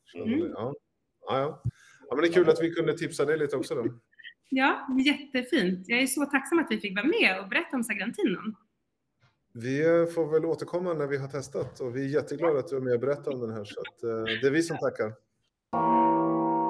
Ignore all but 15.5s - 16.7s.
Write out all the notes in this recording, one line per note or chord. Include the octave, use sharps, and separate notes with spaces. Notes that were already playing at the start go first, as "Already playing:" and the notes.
E3 A#3 G4 C#5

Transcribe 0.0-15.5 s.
Mm. Ja. Ja, ja. ja, men det är kul att vi kunde tipsa dig lite också då. Ja, jättefint. Jag är så tacksam att vi fick vara med och berätta om Sagrantinon. Vi eh, får väl återkomma när vi har testat och vi är jätteglada att du är med och berättar om den här. Så att, eh, det är vi som tackar.